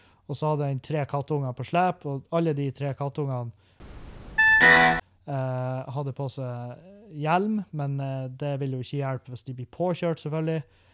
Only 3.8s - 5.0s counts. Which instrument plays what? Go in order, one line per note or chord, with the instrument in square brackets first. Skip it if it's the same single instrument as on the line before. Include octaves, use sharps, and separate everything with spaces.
[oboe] A5
[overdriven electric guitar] E2 [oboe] B4